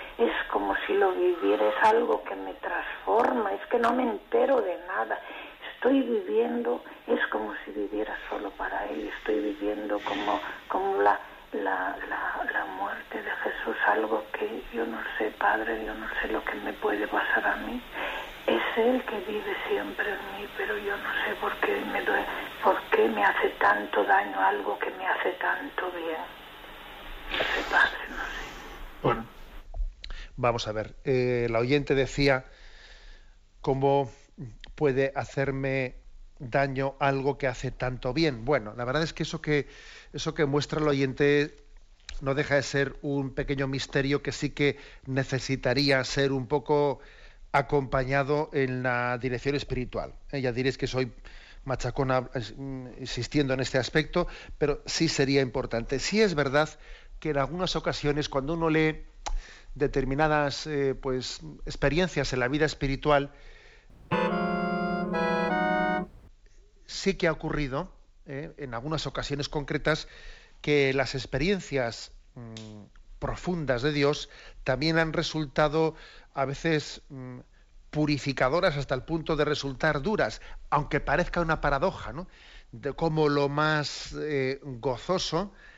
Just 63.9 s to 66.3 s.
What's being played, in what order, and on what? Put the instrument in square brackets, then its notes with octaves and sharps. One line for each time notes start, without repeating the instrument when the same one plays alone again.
[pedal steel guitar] F3 F#3 G#3 [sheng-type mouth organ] B4 C5 A5
[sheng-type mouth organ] F5
B4 E5 G#5
D#4 F#5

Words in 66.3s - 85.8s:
sí que ha ocurrido eh, en algunas ocasiones concretas, que las experiencias mm, profundas de Dios también han resultado a veces mm, purificadoras hasta el punto de resultar duras, aunque parezca una paradoja, ¿no? De cómo lo más eh, gozoso